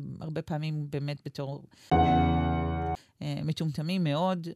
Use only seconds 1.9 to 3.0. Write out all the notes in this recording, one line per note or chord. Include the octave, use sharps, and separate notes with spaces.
E2 C#3 E3 F#5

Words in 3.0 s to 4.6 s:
אה, מטומטמים מאוד.